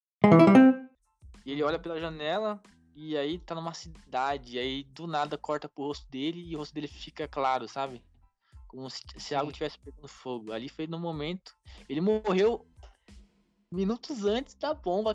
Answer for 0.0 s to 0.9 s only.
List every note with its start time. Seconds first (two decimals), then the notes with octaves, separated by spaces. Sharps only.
0.24 G#3
0.32 E3
0.39 E4
0.47 G3
0.55 C4